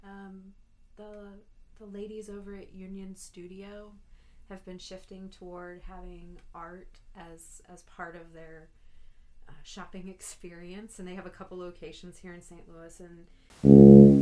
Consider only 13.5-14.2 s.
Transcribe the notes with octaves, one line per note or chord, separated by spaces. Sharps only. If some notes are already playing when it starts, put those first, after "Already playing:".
C#2